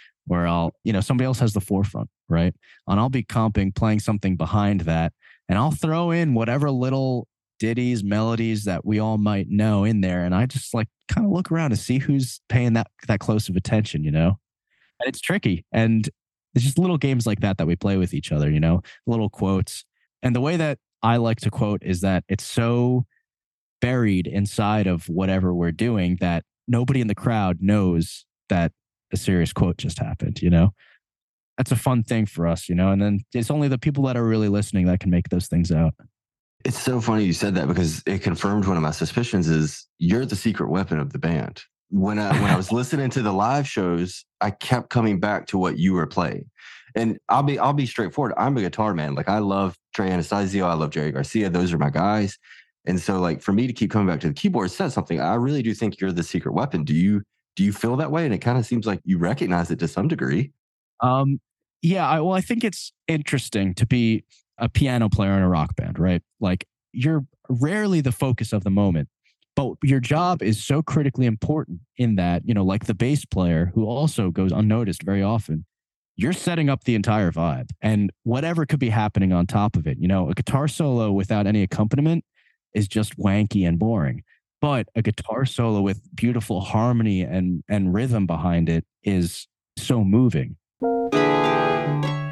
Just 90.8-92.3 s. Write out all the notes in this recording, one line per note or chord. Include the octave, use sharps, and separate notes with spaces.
C4 A#4 F5
A#2 D3 E3 D4 G#4 B5
G4 F5
D3
C#5 E5 C#6